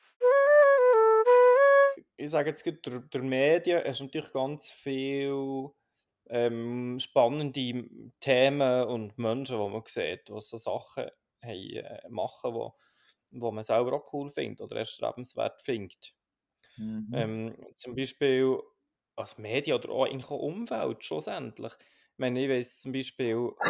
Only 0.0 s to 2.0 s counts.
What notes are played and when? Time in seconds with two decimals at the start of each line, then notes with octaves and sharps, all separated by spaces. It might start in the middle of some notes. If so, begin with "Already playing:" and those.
0.22 B4
0.31 C#5
0.47 D5
0.63 C#5
0.78 B4
0.93 A4
1.25 B4
1.56 C#5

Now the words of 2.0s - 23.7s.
ich sage jetzt gerade, durch, durch Medien hast du natürlich ganz viel ähm, spannende Themen und Menschen, die man sieht, die so Sachen haben, äh, machen, wo, wo man selber auch cool findet oder erstrebenswert findet. Mhm. Ähm, zum Beispiel als Medien oder auch eigentlich auch Umwelt schlussendlich. Ich meine, ich weiss zum Beispiel,